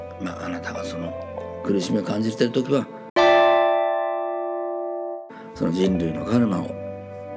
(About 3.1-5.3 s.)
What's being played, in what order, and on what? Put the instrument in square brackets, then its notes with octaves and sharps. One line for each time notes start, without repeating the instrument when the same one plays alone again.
[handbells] F4 D5 E5 G5 A5 D6